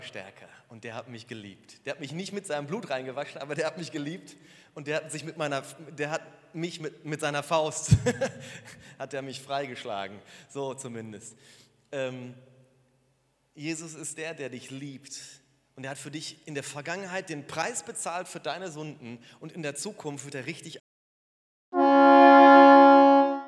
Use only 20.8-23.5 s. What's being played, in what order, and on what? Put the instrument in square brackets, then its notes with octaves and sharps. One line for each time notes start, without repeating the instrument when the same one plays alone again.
[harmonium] C#4 [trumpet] F4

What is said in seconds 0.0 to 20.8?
stärker und der hat mich geliebt. Der hat mich nicht mit seinem Blut reingewaschen, aber der hat mich geliebt und der hat sich mit meiner, der hat mich mit, mit seiner Faust, hat er mich freigeschlagen, so zumindest. Ähm, Jesus ist der, der dich liebt und er hat für dich in der Vergangenheit den Preis bezahlt für deine Sünden und in der Zukunft wird er richtig